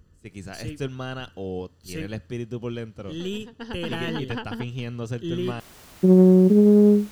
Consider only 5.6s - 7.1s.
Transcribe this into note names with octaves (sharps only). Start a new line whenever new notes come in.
F#3
G#3